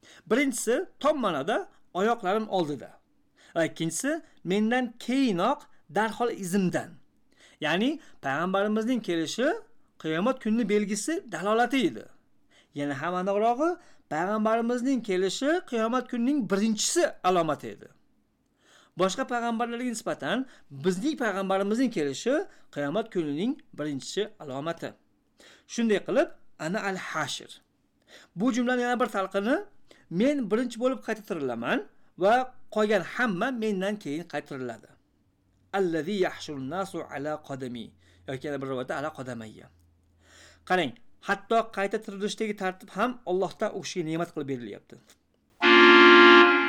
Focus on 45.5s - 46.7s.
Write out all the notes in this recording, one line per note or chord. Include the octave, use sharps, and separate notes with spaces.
A#3 C#4 D4 F4